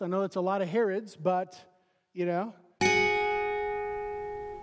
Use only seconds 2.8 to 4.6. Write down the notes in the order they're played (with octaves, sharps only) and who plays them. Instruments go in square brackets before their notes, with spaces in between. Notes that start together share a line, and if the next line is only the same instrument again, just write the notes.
[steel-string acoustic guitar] F#4 G#4 [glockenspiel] G#5 C#7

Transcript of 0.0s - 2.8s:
I know it's a lot of Herods, but, you know,